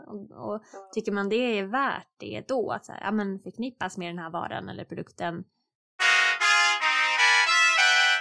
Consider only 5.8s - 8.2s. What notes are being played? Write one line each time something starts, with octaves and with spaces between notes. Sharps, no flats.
A#3 F#4 G#4 B4 D#5 F5
F4 G#4
C4 D#4
A#4 D5 F#5 G#5 A5 B5
F4 E5
D4 B4 E5 F#5 G5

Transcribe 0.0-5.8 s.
Och, och tycker man det är värt det då, att så här, ja, men förknippas med den här varan eller produkten,